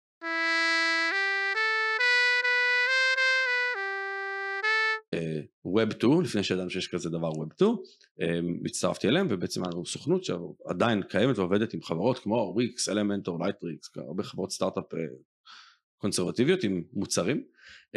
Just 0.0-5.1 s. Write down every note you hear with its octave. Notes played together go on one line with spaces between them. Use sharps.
E4
G4
A4
B4
B4
C5
C5
B4
G4
A4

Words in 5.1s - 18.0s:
Web 2 לפני שידענו שיש כזה דבר Web 2 הצטרפתי אליהם ובעצם היה לנו סוכנות שעדיין קיימת ועובדת עם חברות כמו Wix, Elementor, Lightricks, הרבה חברות סטארט-אפ קונסרבטיביות עם מוצרים